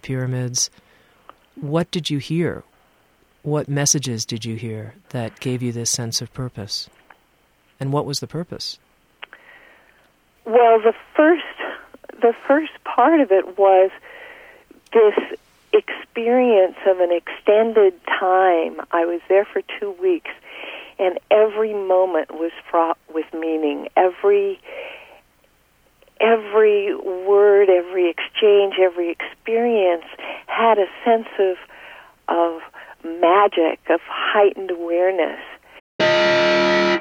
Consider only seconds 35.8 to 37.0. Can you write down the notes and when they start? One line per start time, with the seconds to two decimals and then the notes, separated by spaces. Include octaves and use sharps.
36.00 F4 D#5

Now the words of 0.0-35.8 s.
pyramids. What did you hear? What messages did you hear that gave you this sense of purpose? And what was the purpose? Well, the first the first part of it was this experience of an extended time. I was there for 2 weeks and every moment was fraught with meaning. Every every word, every exchange, every experience had a sense of of magic, of heightened awareness